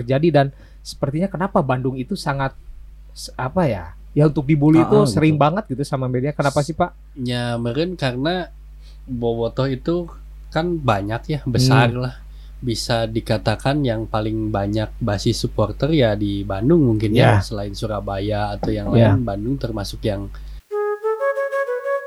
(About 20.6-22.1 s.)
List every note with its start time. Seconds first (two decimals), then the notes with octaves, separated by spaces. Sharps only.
20.71 G#4
21.02 A4
21.19 C#5
21.36 C#5
21.51 C#5
21.67 B4
21.84 C#5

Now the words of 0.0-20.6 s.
terjadi dan sepertinya kenapa Bandung itu sangat apa ya ya untuk dibully Ah, itu ah, sering gitu. banget gitu sama media kenapa sih pak Ya meren karena Bobotoh itu kan banyak ya besar Hmm. lah bisa dikatakan yang paling banyak basis supporter ya di Bandung mungkin Ya. ya selain Surabaya atau yang Ya. lain Bandung termasuk yang